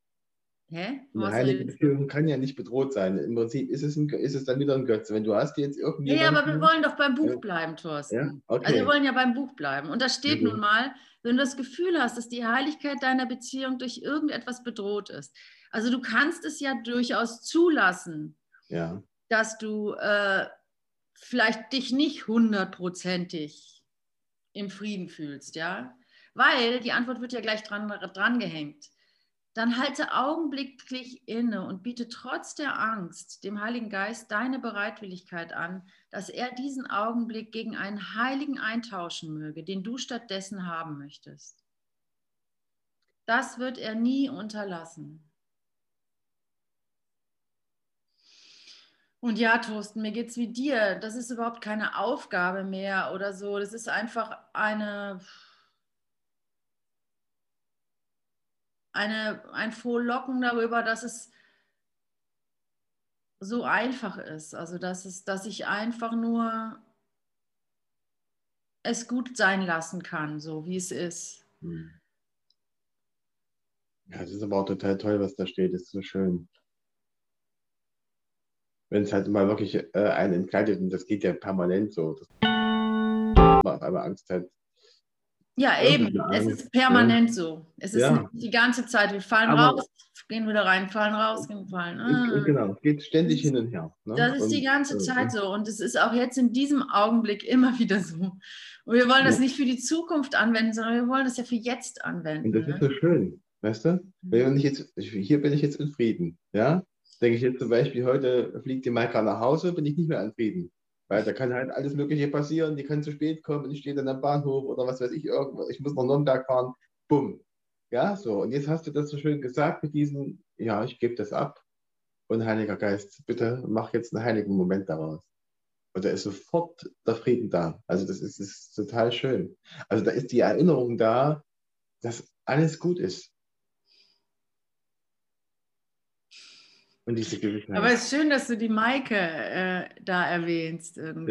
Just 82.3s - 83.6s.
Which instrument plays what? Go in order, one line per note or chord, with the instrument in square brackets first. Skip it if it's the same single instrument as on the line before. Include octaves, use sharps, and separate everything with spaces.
[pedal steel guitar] A3 F#5
[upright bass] E3 [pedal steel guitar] C#4 [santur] G4 A4 C5